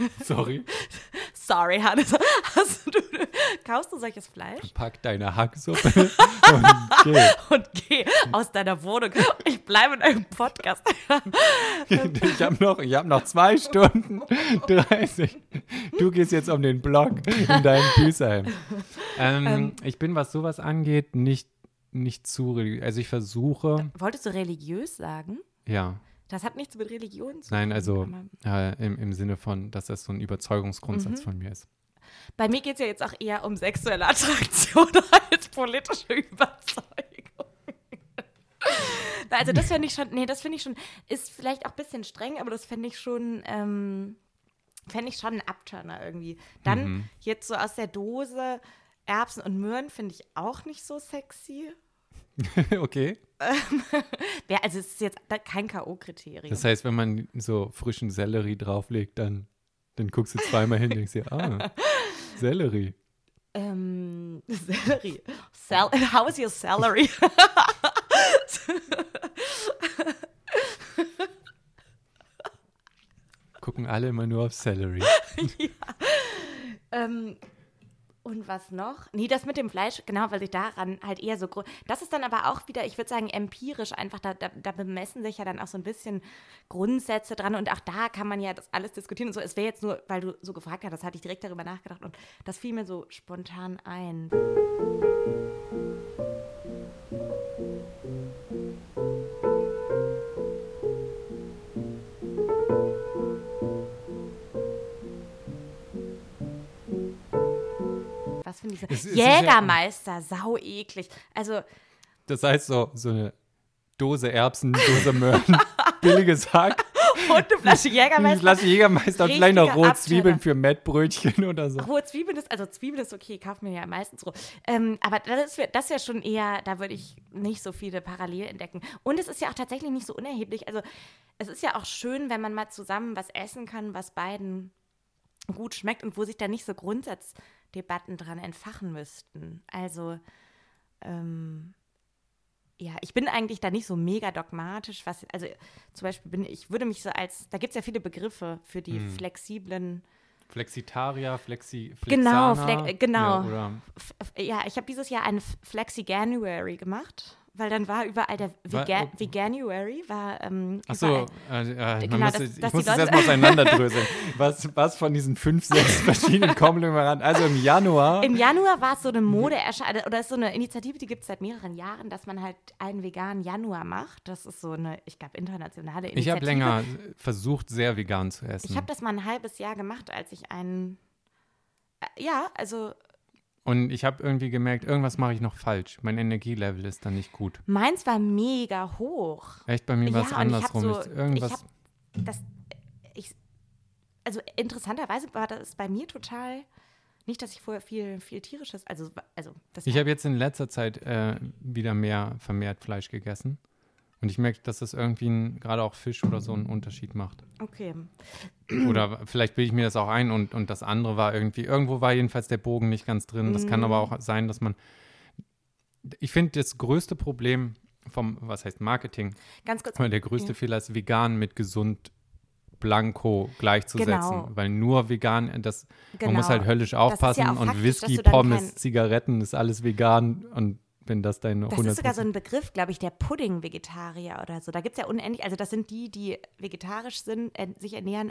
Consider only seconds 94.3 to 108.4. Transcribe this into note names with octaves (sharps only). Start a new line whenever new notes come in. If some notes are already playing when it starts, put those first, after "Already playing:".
A#2 G#4 A#4
G#4
F3 A#3 A4
G#4 A#4
A#2
F3 A#3
A#2 C5 D5
F3 A#3
A#2 C#5
D5
B4 C#5
F3 A#3
C3
F3 A#3
C3 A4 B4
F3 A#3 A4 B4
C3 A#4 C5
F3 A#3 A4 B4
C3 G#4 A#4
F3 A#3
A#2
F3 A#3
G#4
A4
A#4
A#2 A4 B4
F3 A#3
A#2
F3 A#3
A#2 A#4 C5
F3 A#3
D3
F#3 A#3
D3
F#3 A#3
D3 A4 B4
F#3 A#3
D3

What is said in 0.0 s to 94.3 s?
Sorry. Sorry, Hannes. Hast du, kaufst du solches Fleisch? Pack deine Hacksuppe und geh. Und geh aus deiner Wohnung. Ich bleibe in einem Podcast. Ich habe noch, ich hab noch zwei Stunden 30. Du gehst jetzt um den Block in deinem Büßheim. Ähm, ich bin, was sowas angeht, nicht nicht zu religiös. Also ich versuche, Wolltest du religiös sagen? ja. Das hat nichts mit Religion zu Nein, tun. also aber äh, im, im Sinne von, dass das so ein Überzeugungsgrundsatz Mhm. von mir ist. Bei mir geht es ja jetzt auch eher um sexuelle Attraktion als politische Überzeugung. also das finde ich schon, nee, das finde ich schon, ist vielleicht auch ein bisschen streng, aber das fände ich schon, ähm, fände ich schon ein Abturner irgendwie. Dann Mhm. jetzt so aus der Dose Erbsen und Möhren finde ich auch nicht so sexy. okay. Wär, also es ist jetzt kein K.O.-Kriterium. Das heißt, wenn man so frischen Sellerie drauflegt, dann, dann guckst du zweimal hin und denkst dir, ah, Sellerie. Ähm, Sellerie. Sal How is your salary? Gucken alle immer nur auf Sellerie. ähm, und was noch? Nee, das mit dem Fleisch, genau, weil ich daran halt eher so groß. Das ist dann aber auch wieder, ich würde sagen, empirisch einfach, da, da, da bemessen sich ja dann auch so ein bisschen Grundsätze dran und auch da kann man ja das alles diskutieren und so. Es wäre jetzt nur, weil du so gefragt hast, das hatte ich direkt darüber nachgedacht und das fiel mir so spontan ein.